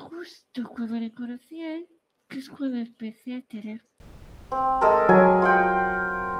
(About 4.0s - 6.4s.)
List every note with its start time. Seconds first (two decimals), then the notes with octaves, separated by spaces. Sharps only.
4.52 C4
4.81 G#3 A4 A#4
5.09 F#3 G#5
5.42 F4 F#5 G5